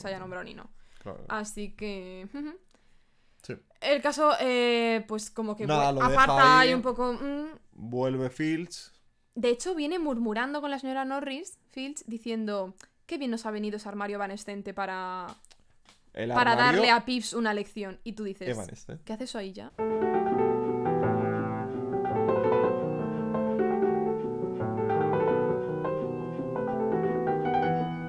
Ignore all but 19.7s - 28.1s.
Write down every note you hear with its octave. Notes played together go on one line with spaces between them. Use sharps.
A3 A4
A4
A3
F#4
F#3 G4
G4
B2
A4
G3
B2
E3 G4
A2
E3 G4
C3
G3
B2
F#3 G4
G4
A2
A4
F#3 C5
B4
B2 A4
B4
F#3 C5
D#3
A3
A3
A3 C5
A4
A3
F#4
G3 G4
F#4
D#3
G4
G3 A4
B2
F#3
A2
G3 A4
G4
D#3
G4
F#3 B4
A4
B2 B4
F#3
D#3
G3 C5
B2
E3
C3
A3 B4
G4
A3
A4
E3 F#4
F#4
B3
F#4
D#3 G4
B3 F#5
G5
E3 F#5
B3